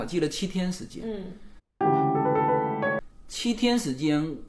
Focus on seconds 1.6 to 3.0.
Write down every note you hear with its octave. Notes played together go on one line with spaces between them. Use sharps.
D2 C#3 E3 G4
A4
B4
A4
B4
C#5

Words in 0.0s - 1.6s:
寄了七天时间。嗯，